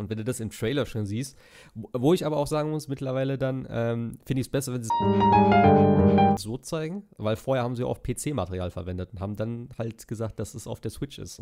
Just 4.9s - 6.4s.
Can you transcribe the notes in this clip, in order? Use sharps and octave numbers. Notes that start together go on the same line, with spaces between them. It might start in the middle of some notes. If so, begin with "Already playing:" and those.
Already playing: A#5
G#2 G3
A#5
G#2 G3 G#5
F5
G2 D3 G#3 G5
G2 D#3 G#3
G5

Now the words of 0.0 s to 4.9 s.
Und wenn du das im Trailer schon siehst, wo- ich aber auch sagen muss, mittlerweile dann, ähm, finde ich es besser, wenn sie